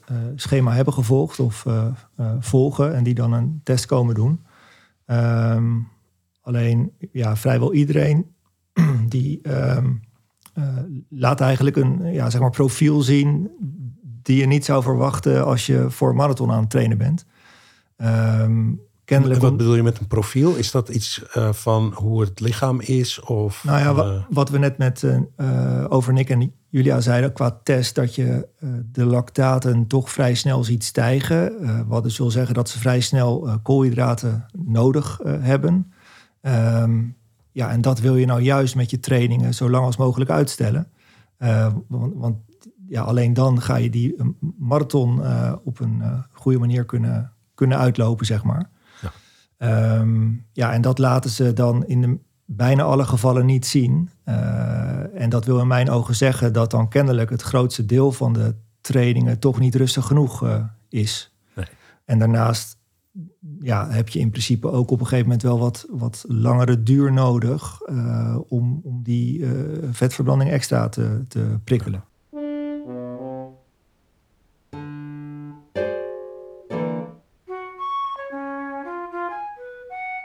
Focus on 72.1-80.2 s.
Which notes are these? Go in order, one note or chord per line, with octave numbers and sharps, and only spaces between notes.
D4
B2
C3
D3
F#4 G#4 C5 D5
D3 E3 A#3 A4 D5
F#4
C#6
C#5
C#4
F4
F4
G#5
B4
F#5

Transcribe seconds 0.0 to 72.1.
schema hebben gevolgd of volgen en die dan een test komen doen. Ehm, alleen ja, vrijwel iedereen die ehm, eh, laat eigenlijk een ja, zeg maar profiel zien die je niet zou verwachten als je voor marathon aan het trainen bent. Ehm, kennelijk Wat bedoel je met een profiel? Is dat iets eh, van hoe het lichaam is? Of, Nou ja, eh, wat we net met eh, over Nick en Julia zeiden qua test, dat je de lactaten toch vrij snel ziet stijgen. Wat dus wil zeggen dat ze vrij snel koolhydraten nodig hebben. Ehm, ja, en dat wil je nou juist met je trainingen zo lang als mogelijk uitstellen. Eh, want, want ja, alleen dan ga je die eh, marathon eh, op een goede manier kunnen, kunnen uitlopen, zeg maar. Ja. Ehm, ja, en dat laten ze dan in de bijna alle gevallen niet zien. En dat wil in mijn ogen zeggen dat dan kennelijk het grootste deel van de trainingen toch niet rustig genoeg is. Nee. En daarnaast ja, heb je in principe ook op een gegeven moment wel wat, wat langere duur nodig eh, om, om die eh, vetverbranding extra te, te prikkelen.